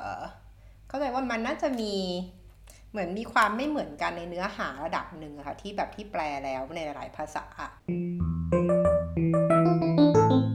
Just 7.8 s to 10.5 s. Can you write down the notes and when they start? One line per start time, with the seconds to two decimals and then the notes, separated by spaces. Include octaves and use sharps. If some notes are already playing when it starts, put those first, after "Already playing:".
7.89 F3
8.20 E2
8.52 F3 C5
8.69 D5
8.85 E2 D5
9.17 E3
9.34 D5
9.50 E3 E5
9.65 F4
9.82 E3 E4
9.98 D4
10.14 A2 A4
10.30 C4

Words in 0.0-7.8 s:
อเข้าใจว่ามันน่าจะมีเหมือนมีความไม่เหมือนกันในเนื้อหาระดับหนึ่งค่ะ ที่แบบที่แปลแล้วในหลายภาษา